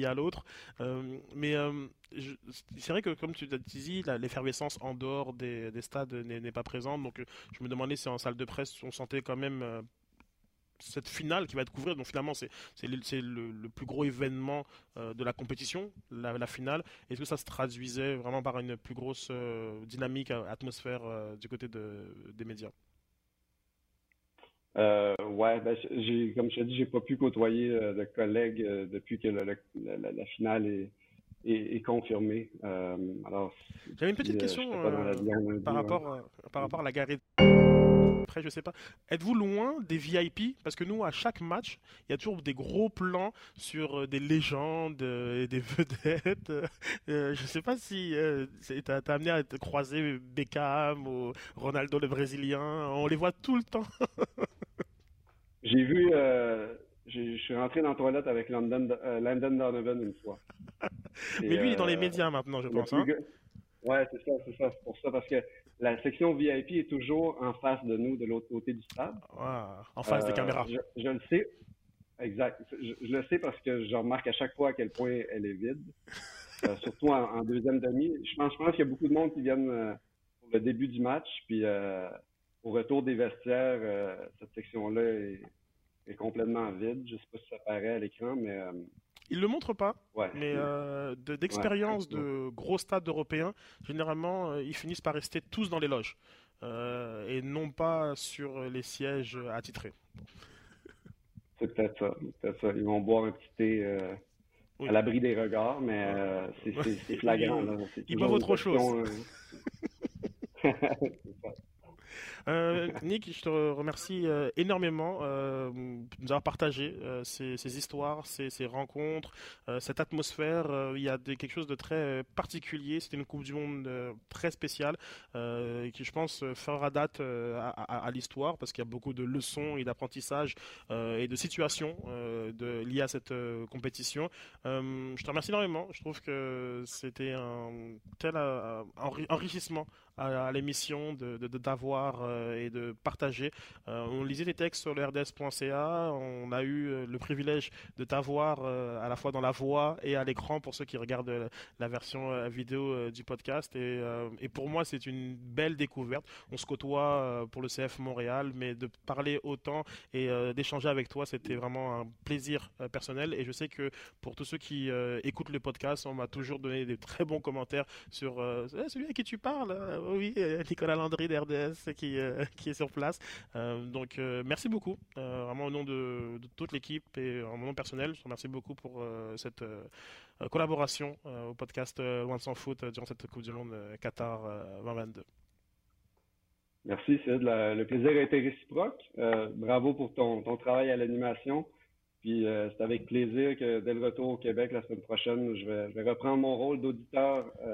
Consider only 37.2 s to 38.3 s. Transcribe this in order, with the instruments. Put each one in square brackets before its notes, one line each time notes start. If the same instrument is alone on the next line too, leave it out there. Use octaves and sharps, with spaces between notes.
[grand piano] D#1 G3 C5 C#7 F7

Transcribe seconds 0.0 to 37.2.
à l'autre. Euh, mais euh, c'est vrai que comme tu l'as dit, l'effervescence en dehors des, des stades n'est pas présente. Donc je me demandais si en salle de presse on sentait quand même cette finale qui va être couverte. Donc finalement, c'est le, le, plus gros événement euh, de la compétition, la, finale. Est-ce que ça se traduisait vraiment par une plus grosse euh, dynamique, euh, atmosphère du côté de, des médias? Ouais, ben, comme je t'ai dit, j'ai pas pu côtoyer de collègues depuis que la, finale est, est, confirmé. Euh, alors, j'avais une petite euh, question euh, par rapport par rapport à la galerie de